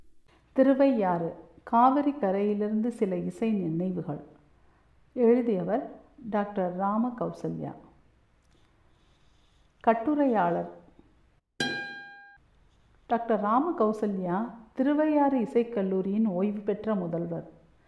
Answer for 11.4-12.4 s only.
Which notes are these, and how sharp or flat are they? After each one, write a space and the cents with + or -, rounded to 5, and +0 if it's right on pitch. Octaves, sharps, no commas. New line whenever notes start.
G5 +45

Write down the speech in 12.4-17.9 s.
டாக்டர் ராம கௌசல்யா திருவையாறு இசைக்கல்லூரியின் ஓய்வு பெற்ற முதல்வர்.